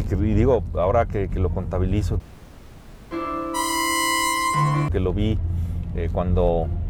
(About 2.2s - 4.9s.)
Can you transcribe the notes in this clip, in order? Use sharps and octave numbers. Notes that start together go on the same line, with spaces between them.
D4 E4 C5
B5 C6
D2 C#6
D4 E4 D5